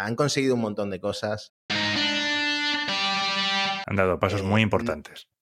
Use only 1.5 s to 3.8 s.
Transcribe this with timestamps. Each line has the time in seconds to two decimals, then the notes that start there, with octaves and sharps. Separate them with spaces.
1.71 G#2 D#4
1.96 D4
2.89 G4 D5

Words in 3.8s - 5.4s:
Han dado pasos muy importantes.